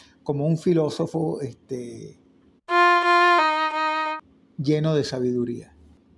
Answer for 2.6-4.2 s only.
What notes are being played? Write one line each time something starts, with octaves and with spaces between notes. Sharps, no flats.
F4
F4
D#4
D#4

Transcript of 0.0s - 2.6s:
como un filósofo este,